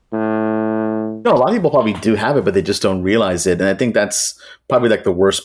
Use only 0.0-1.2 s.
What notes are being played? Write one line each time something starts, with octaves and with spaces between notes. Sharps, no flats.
A2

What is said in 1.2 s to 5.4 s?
know a lot of people probably do have it, but they just don't realize it. And I think that's probably like the worst